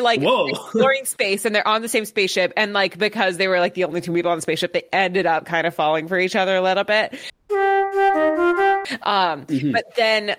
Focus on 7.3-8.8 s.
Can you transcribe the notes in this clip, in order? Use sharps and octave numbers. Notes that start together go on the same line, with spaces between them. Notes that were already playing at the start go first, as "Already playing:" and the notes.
G#4
G4
G4
D#4
F4
G4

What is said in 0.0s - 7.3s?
like Whoa. exploring space, and they're on the same spaceship, and like because they were like the only two people on the spaceship, they ended up kind of falling for each other a little bit.